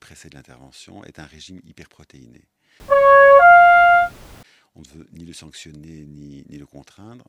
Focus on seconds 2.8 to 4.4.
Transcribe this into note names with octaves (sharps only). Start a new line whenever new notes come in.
C#5
F5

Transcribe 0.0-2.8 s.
précède l'intervention est un régime hyperprotéiné.